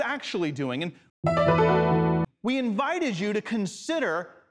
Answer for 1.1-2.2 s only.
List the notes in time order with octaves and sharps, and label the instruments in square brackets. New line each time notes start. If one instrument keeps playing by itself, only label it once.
[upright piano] E2 [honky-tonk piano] E5
[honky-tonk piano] D5
[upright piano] E2 [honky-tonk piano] B4
[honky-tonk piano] A4
[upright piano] A3 [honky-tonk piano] F#4
[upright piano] E3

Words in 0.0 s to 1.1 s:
actually doing. And